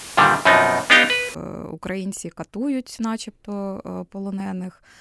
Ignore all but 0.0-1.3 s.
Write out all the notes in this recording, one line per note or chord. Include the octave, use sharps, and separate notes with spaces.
G2 A#2 D3 D#3 G3
F#2 B2 F3 B3 C4 D#4
B3 D4 D#4 G4 F5 G5
B4